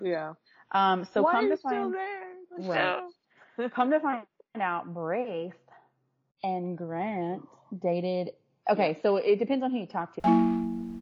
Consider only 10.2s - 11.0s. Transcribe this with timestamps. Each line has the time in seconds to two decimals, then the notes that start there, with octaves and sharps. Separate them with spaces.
10.24 F#3 A#3 E4 G#5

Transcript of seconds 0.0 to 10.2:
Yeah. Um, so Why come to find? Right. Come to find out, Braith and Grant dated. Okay, so it depends on who you talk to.